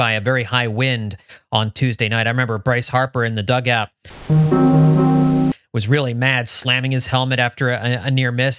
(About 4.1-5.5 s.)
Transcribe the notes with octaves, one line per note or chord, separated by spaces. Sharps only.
D#3
F#3 C4 F#4
D#3
F#3 C4 F#4
D#3